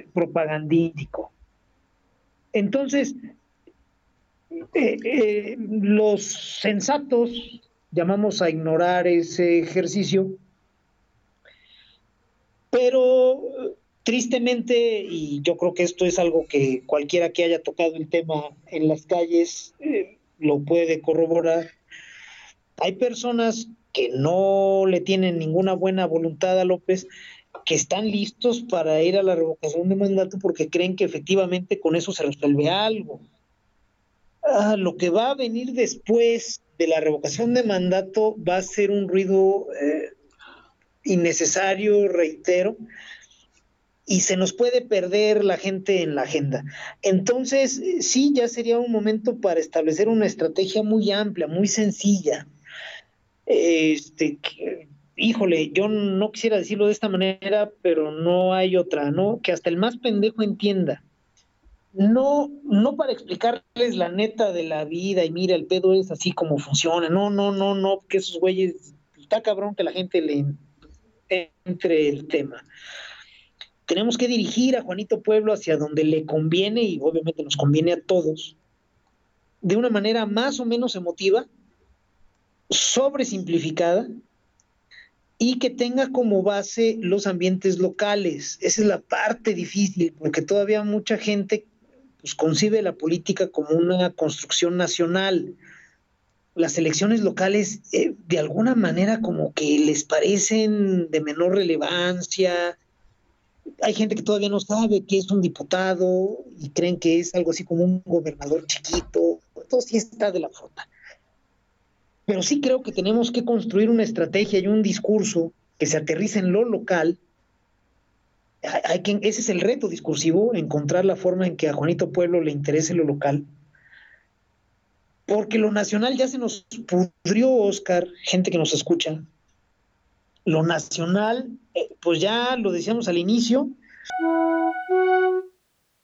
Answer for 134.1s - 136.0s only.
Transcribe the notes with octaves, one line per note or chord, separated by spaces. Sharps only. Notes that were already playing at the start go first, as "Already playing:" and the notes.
Already playing: F#5
E4
F#4 F#5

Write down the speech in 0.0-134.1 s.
propagandístico. Entonces, eh, eh, los sensatos llamamos a ignorar ese ejercicio, pero tristemente, y yo creo que esto es algo que cualquiera que haya tocado el tema en las calles eh, lo puede corroborar, hay personas que no le tienen ninguna buena voluntad a López, que están listos para ir a la revocación de mandato porque creen que efectivamente con eso se resuelve algo. Ah, lo que va a venir después de la revocación de mandato va a ser un ruido eh, innecesario, reitero, y se nos puede perder la gente en la agenda. Entonces, sí, ya sería un momento para establecer una estrategia muy amplia, muy sencilla. Este, híjole, yo no quisiera decirlo de esta manera, pero no hay otra, ¿no? Que hasta el más pendejo entienda no, no para explicarles la neta de la vida y mira, el pedo es así como funciona. No, no, no, no, que esos güeyes, está cabrón que la gente le entre el tema. Tenemos que dirigir a Juanito Pueblo hacia donde le conviene y obviamente nos conviene a todos, de una manera más o menos emotiva, sobresimplificada y que tenga como base los ambientes locales. Esa es la parte difícil, porque todavía mucha gente pues concibe la política como una construcción nacional. Las elecciones locales eh, de alguna manera como que les parecen de menor relevancia. Hay gente que todavía no sabe qué es un diputado y creen que es algo así como un gobernador chiquito. Todo sí está de la fruta. Pero sí creo que tenemos que construir una estrategia y un discurso que se aterrice en lo local hay que, ese es el reto discursivo, encontrar la forma en que a Juanito Pueblo le interese lo local. Porque lo nacional ya se nos pudrió, Oscar, gente que nos escucha. Lo nacional, eh, pues ya lo decíamos al inicio,